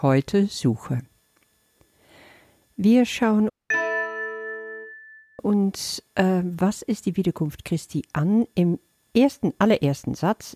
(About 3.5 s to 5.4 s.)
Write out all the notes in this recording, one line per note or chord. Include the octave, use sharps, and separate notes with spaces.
A3 E4 A6